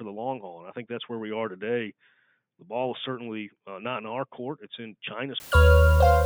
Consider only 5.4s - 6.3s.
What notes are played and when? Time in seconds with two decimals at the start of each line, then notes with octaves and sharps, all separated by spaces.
5.52 D#2 B4 C#5 F6
6.00 C5 F5